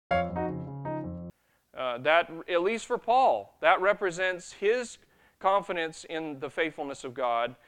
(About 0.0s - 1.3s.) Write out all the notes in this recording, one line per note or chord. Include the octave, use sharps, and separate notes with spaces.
F2 C#5 F5
F2
D#4 F#4
C#3
C#3
F3 D#4
F2